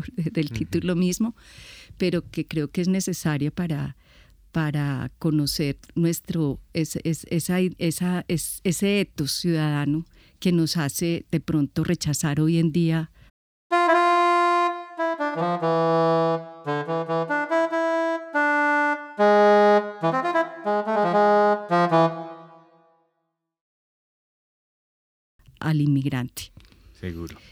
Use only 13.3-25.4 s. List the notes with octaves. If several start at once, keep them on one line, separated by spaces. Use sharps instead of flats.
F4
E4
F4
E4
D4
E3
F3
E3
D3
E3
E3
D4
E4
E4
D4
G#3
E3
C4
F4
E4
G#3
A3
G#3
F3
G#3
F3
E3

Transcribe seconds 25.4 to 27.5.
al inmigrante. Seguro.